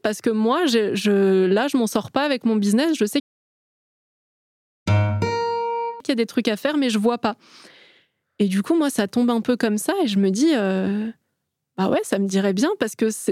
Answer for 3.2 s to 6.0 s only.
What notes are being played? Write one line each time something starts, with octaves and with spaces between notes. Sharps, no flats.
G#2
A#4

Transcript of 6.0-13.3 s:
qu'il y a des trucs à faire, mais je vois pas. Et du coup, moi, ça tombe un peu comme ça et je me dis, euh, bah ouais, ça me dirait bien parce que,